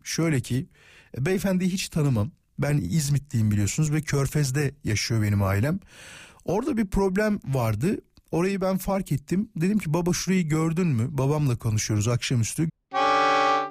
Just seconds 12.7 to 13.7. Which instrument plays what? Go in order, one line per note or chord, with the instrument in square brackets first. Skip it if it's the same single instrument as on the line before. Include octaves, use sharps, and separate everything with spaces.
[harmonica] D3 C#4 G4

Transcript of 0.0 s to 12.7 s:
Şöyle ki beyefendiyi hiç tanımam. Ben İzmitliyim biliyorsunuz ve Körfez'de yaşıyor benim ailem. Orada bir problem vardı. Orayı ben fark ettim. Dedim ki baba şurayı gördün mü? Babamla konuşuyoruz akşamüstü.